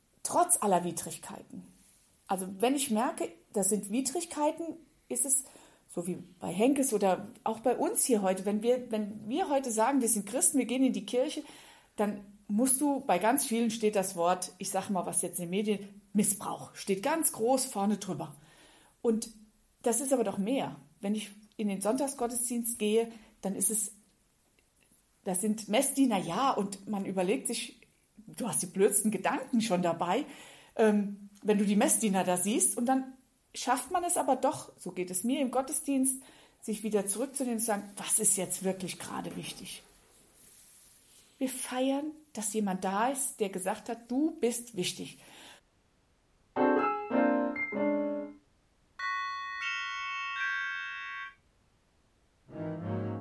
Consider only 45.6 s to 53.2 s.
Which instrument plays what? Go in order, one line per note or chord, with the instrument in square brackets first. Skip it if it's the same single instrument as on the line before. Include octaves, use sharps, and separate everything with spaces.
[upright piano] C4 D4 F#4 G#4 A4
G#4 G#5 E6
A#3 C4 D4 F4
C7
G#3 C#4 D4
[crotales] C#6 F#6 A#6 B6
F6 C#7 E7 F7 G7
G6 G#6 B6 D7
[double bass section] G#1 D#3 E3
G#2 F3 F#3 G#3 A#3 C#4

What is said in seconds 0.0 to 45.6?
trotz aller Widrigkeiten. Also wenn ich merke, das sind Widrigkeiten, ist es so wie bei Henkes oder auch bei uns hier heute, wenn wir, wenn wir heute sagen, wir sind Christen, wir gehen in die Kirche, dann musst du, bei ganz vielen steht das Wort, ich sage mal was jetzt in den Medien, Missbrauch, steht ganz groß vorne drüber. Und das ist aber doch mehr. Wenn ich in den Sonntagsgottesdienst gehe, dann ist es, das sind Messdiener, ja, und man überlegt sich, du hast die blödsten Gedanken schon dabei, ähm, wenn du die Messdiener da siehst und dann schafft man es aber doch, so geht es mir im Gottesdienst, sich wieder zurückzunehmen und zu sagen, was ist jetzt wirklich gerade wichtig? Wir feiern, dass jemand da ist, der gesagt hat, du bist wichtig.